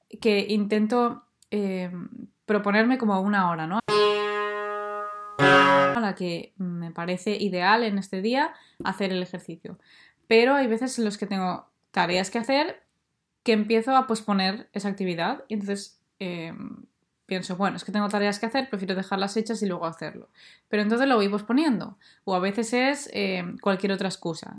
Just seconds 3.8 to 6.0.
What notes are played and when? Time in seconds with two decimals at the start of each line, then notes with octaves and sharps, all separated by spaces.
3.88 G#3
5.39 C#3 F#3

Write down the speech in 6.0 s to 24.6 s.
A la que me parece ideal en este día hacer el ejercicio. pero hay veces en los que tengo tareas que hacer que empiezo a posponer esa actividad y entonces em, pienso, bueno, es que tengo tareas que hacer, prefiero dejarlas hechas y luego hacerlo. Pero entonces lo voy posponiendo. O a veces es em, cualquier otra excusa.